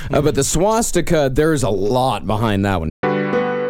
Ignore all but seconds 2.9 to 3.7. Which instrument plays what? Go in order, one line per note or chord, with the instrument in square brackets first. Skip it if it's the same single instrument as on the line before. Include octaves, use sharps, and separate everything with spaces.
[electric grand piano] D3 G3 D4 F#4 B4
[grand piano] B3